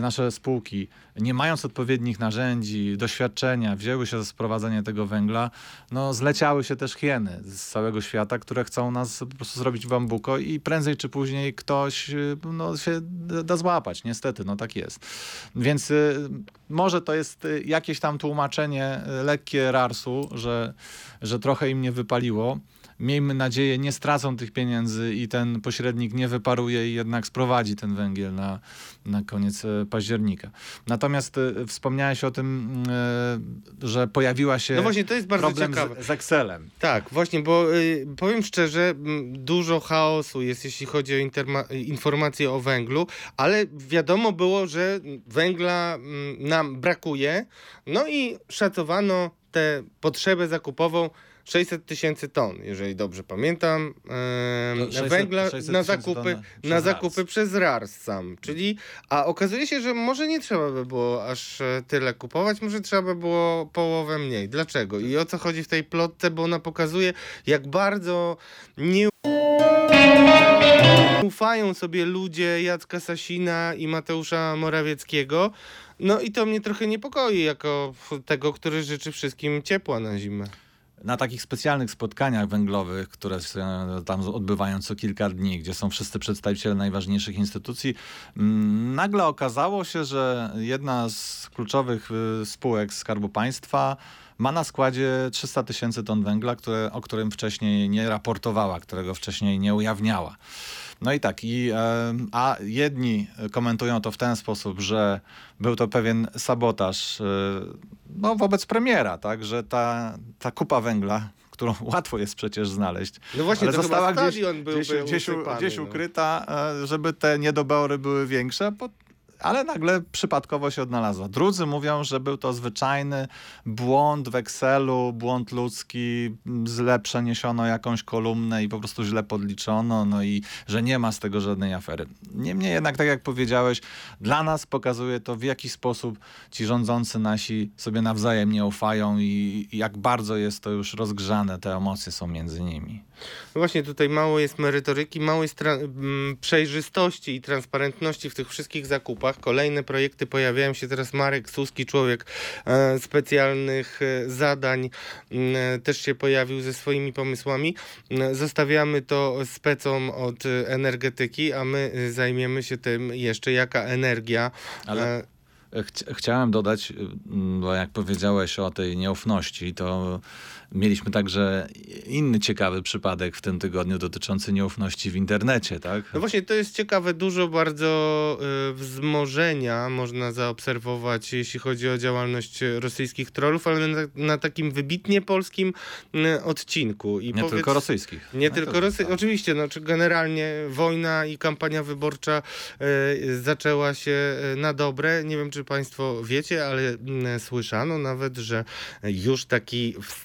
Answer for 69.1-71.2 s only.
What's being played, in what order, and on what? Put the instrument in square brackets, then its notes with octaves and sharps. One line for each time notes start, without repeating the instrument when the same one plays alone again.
[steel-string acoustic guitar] D4
D#4
D#4
[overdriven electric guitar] C#4 [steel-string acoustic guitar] D4
[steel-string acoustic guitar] C#4
[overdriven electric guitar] D#4
[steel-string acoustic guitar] G#3
[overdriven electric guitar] D4
[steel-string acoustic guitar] C3
[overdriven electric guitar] E4
[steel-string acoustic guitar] C#3